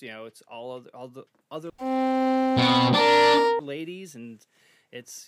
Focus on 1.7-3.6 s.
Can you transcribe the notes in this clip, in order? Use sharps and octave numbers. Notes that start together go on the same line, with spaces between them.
C4
B2
D4 A#4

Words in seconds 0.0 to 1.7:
you know it's all other, all the other